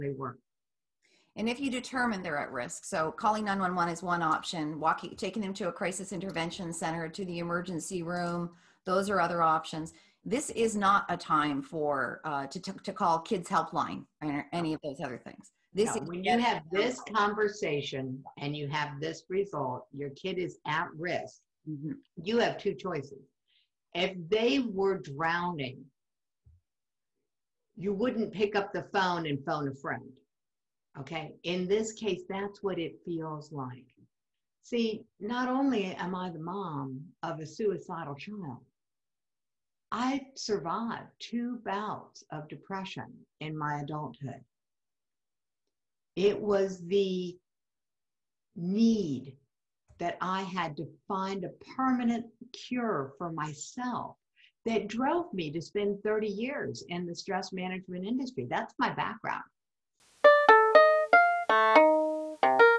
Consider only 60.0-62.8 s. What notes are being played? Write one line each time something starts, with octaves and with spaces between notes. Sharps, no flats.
D5
A4
D#5
F5
A3
D#4
C3
A#4